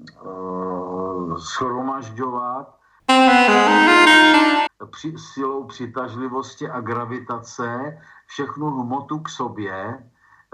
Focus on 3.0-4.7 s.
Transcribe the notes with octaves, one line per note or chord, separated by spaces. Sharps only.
C4
B3
G#3
D#4
F4
D#4
D4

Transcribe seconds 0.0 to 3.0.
uh, schromažďovat